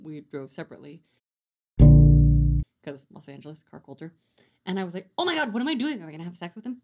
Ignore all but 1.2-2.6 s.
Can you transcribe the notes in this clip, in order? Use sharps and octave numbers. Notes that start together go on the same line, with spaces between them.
A#1 D3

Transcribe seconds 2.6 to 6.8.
because Los Angeles car culture. And I was like, oh my god, what am I doing? Am I gonna have sex with him?